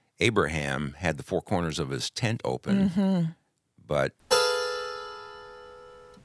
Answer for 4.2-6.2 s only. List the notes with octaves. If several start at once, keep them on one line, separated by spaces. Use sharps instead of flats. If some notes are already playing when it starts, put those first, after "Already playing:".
G#4 A4 B4 F5